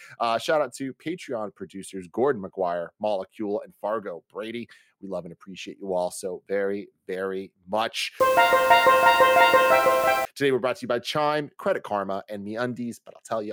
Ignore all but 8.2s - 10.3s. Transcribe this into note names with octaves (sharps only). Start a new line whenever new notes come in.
C5
F5 A#5
C5
F5 A#5
C5
F5 A#5
C5
F5 A#5
C5
E5 G5
C5
E5 G5